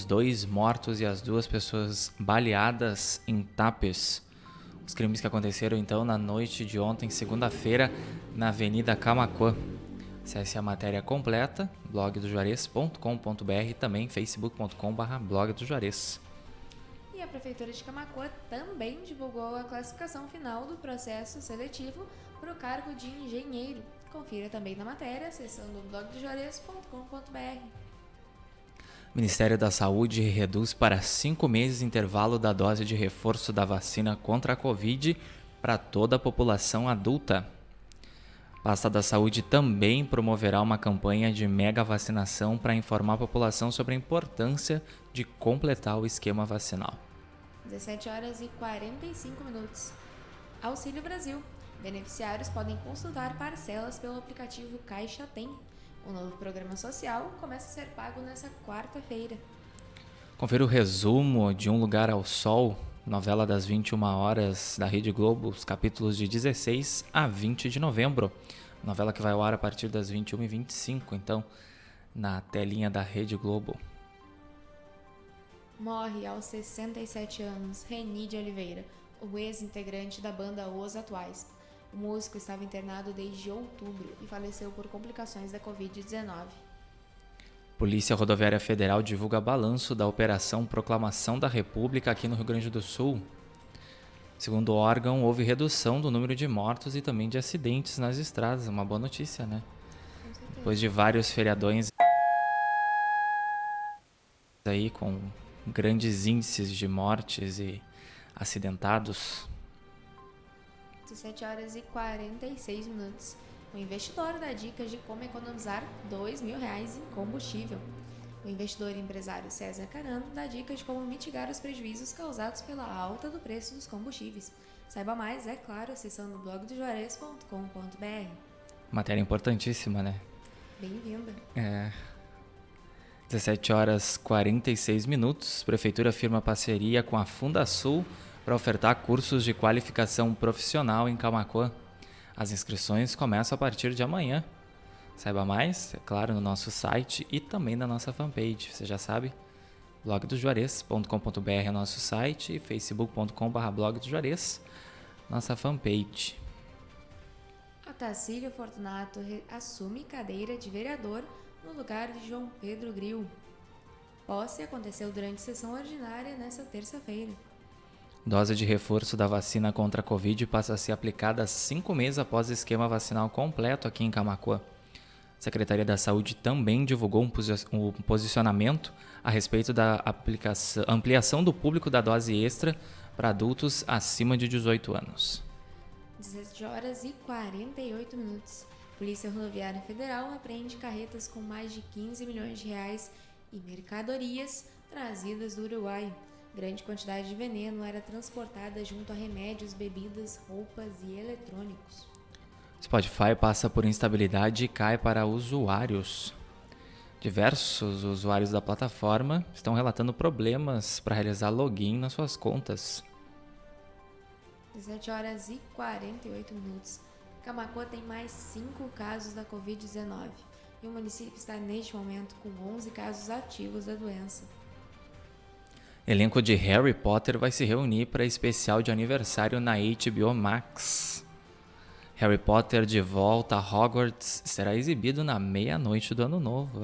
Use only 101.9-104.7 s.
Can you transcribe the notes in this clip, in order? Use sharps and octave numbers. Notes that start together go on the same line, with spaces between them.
F5 G#5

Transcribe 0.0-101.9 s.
dois mortos e as duas pessoas baleadas em Tapes. Os crimes que aconteceram então na noite de ontem, segunda-feira, na Avenida Camacuã. Acesse a matéria completa, blogdojuarez.com.br e também facebook.com.br blog do. E a Prefeitura de Camacuã também divulgou a classificação final do processo seletivo para o cargo de engenheiro. Confira também na matéria acessando blogdojuarez.com.br. Ministério da Saúde reduz para cinco meses intervalo da dose de reforço da vacina contra a Covid para toda a população adulta. Pasta da Saúde também promoverá uma campanha de mega vacinação para informar a população sobre a importância de completar o esquema vacinal. 17 horas e 45 minutos. Auxílio Brasil. Beneficiários podem consultar parcelas pelo aplicativo Caixa Tem. O novo programa social começa a ser pago nesta quarta-feira. Confira o resumo de Um Lugar ao Sol, novela das 21 horas da Rede Globo, os capítulos de 16 a 20 de novembro. Novela que vai ao ar a partir das 21h25, então, na telinha da Rede Globo. Morre aos 67 anos Reni de Oliveira, o ex-integrante da banda Os Atuais. O músico estava internado desde outubro e faleceu por complicações da Covid-19. Polícia Rodoviária Federal divulga balanço da Operação Proclamação da República aqui no Rio Grande do Sul. Segundo o órgão, houve redução do número de mortos e também de acidentes nas estradas. Uma boa notícia, né? Depois de vários feriadões